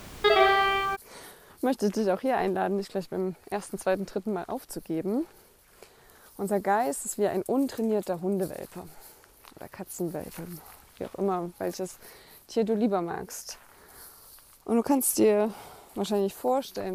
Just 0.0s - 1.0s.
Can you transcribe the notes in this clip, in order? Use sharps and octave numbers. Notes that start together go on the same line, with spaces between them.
G#4
E5
G4